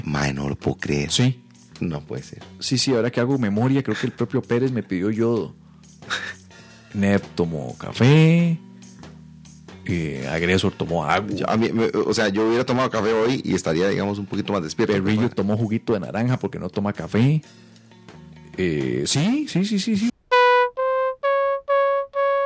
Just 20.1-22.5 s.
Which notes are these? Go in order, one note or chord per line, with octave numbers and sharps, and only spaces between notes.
B4
C5
C#5
C#5
C#5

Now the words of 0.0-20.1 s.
Mae, no lo puedo creer. Sí, No puede ser. sí, sí, ahora que hago memoria, creo que el propio Pérez me pidió yodo. Neb tomó café. Eh, Agresor tomó agua. Yo- a mí, me- o sea, yo hubiera tomado café hoy y estaría, digamos, un poquito más despierto. Perrillo tomó juguito de naranja porque no toma café. Eh, sí, sí, sí, sí, sí.